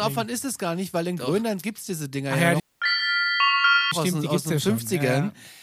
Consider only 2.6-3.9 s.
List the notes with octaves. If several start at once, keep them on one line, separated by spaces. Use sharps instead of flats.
F6 A6 B6
C#6 F7
F6